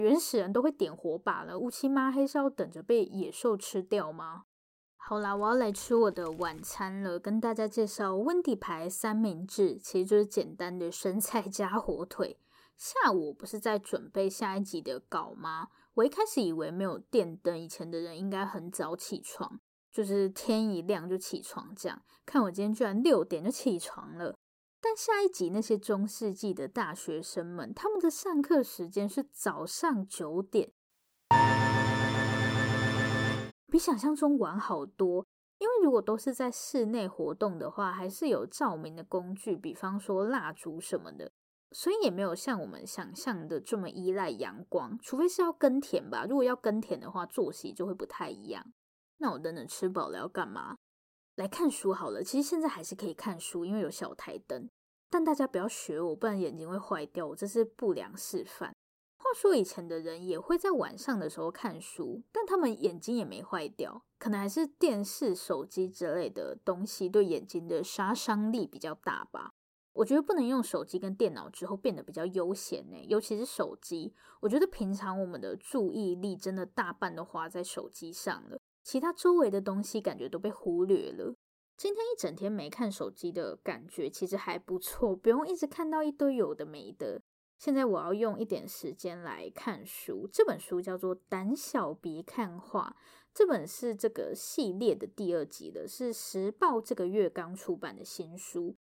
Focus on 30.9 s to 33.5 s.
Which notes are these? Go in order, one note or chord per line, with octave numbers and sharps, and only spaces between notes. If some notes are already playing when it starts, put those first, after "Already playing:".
A2 C3 A#5 A6